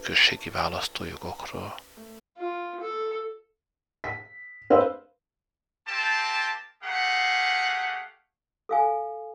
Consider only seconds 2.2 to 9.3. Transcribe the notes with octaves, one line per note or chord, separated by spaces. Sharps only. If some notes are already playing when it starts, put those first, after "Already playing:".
F4
A4
B6
B4 C5 F5 E6
A#3 C4 G4 A5
A3 A#3 G4 G#4 F5 F#5
A4 F5 G#5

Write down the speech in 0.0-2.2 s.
Községi Választójogokról.